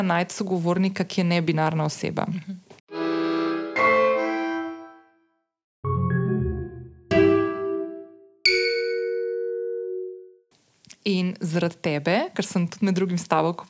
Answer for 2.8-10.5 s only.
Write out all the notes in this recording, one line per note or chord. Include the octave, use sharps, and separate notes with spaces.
E3 G3 G#4
A3 C5 C#6 B6 C7
E4 G5
F#2 C3 G#4 C#6
F3
C3 G4 G#6
G#3 F#4
D#2 B2
F4
E4 G4
F#4 A#4 C#7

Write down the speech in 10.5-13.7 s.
In zaradi tebe, ker sem tudi med drugim stavkom